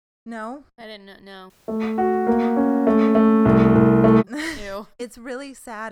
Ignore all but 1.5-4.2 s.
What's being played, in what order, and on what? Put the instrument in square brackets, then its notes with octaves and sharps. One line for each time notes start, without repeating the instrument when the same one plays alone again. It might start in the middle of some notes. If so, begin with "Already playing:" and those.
[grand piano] A3
F#4
A#3
C#4
A3
A3
C2
C2
A3